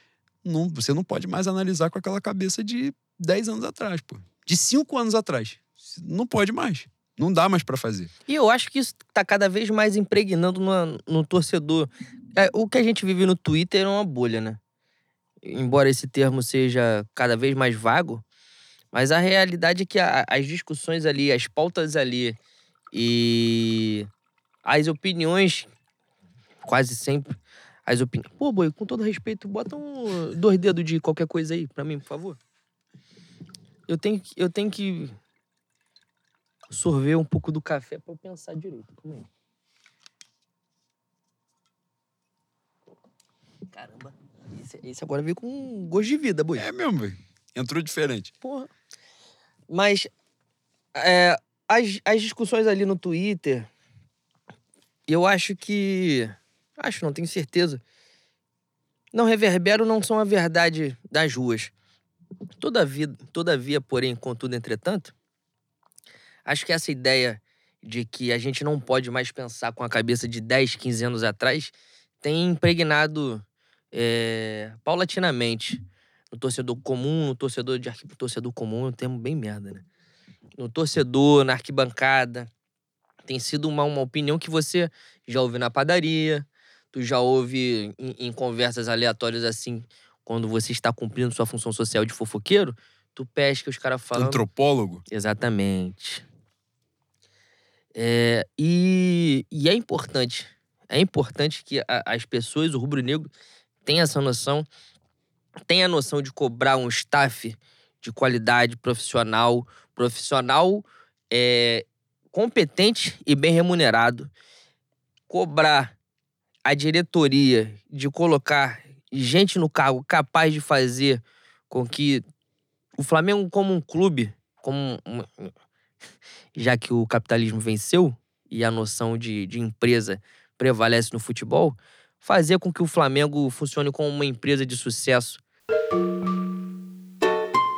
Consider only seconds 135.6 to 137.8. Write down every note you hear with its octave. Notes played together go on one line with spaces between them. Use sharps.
A4 A#4 D#5
F#3 F4 D6
F#3 D6
F#4 A4 D#5
C6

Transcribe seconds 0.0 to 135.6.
não, você não pode mais analisar com aquela cabeça de 10 anos atrás, pô. De 5 anos atrás. Não pode mais. Não dá mais para fazer. E eu acho que isso tá cada vez mais impregnando no, no torcedor. É, o que a gente vive no Twitter é uma bolha, né? Embora esse termo seja cada vez mais vago, mas a realidade é que a, as discussões ali, as pautas ali e as opiniões, quase sempre, as opiniões. Pô, boi, com todo respeito, bota um dois dedos de qualquer coisa aí pra mim, por favor. Eu tenho, eu tenho que sorver um pouco do café pra eu pensar direito. Calma aí. Caramba, esse, esse agora veio com gosto de vida, boi. É mesmo, velho. Entrou diferente. Porra. Mas é, as, as discussões ali no Twitter, eu acho que. Acho, não tenho certeza. Não reverberam, não são a verdade das ruas. Todavia, todavia, porém, contudo, entretanto, acho que essa ideia de que a gente não pode mais pensar com a cabeça de 10, 15 anos atrás tem impregnado é, paulatinamente no torcedor comum, no torcedor de arqui... torcedor comum é um termo bem merda, né? No torcedor, na arquibancada. Tem sido uma, uma opinião que você já ouve na padaria, tu já ouve em, em conversas aleatórias assim, quando você está cumprindo sua função social de fofoqueiro, tu pesca os caras falando. Antropólogo? Exatamente. É, e, e é importante. É importante que a, as pessoas, o rubro-negro, tenham essa noção, tenha a noção de cobrar um staff de qualidade profissional, profissional é, competente e bem remunerado. Cobrar a diretoria de colocar gente no cargo capaz de fazer com que o Flamengo, como um clube, como um, já que o capitalismo venceu e a noção de, de empresa prevalece no futebol, fazer com que o Flamengo funcione como uma empresa de sucesso,